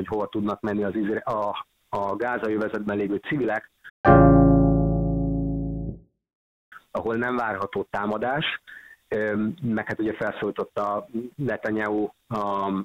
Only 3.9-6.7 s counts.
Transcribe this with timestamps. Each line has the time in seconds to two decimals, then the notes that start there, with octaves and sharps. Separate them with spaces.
4.05 A1 C#3 F4 D5 G5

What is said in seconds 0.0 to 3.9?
hogy hova tudnak menni az izraeli, a, a gázai övezetben lévő civilek,